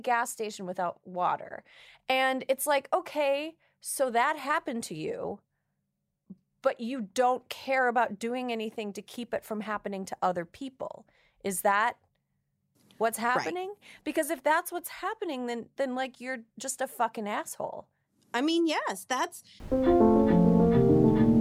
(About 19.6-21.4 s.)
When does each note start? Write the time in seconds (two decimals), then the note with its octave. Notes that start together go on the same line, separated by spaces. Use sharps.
19.72 C4
19.86 F4
20.00 A3
20.15 C#4
20.30 F3
20.45 A#3
20.60 A#3
20.74 C3
20.89 D#3
21.04 A3
21.19 A#2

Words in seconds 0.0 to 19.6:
a gas station without water. And it's like, okay, so that happened to you, but you don't care about doing anything to keep it from happening to other people. Is that what's happening? Right. Because if that's what's happening, then then like you're just a fucking asshole. I mean, yes, that's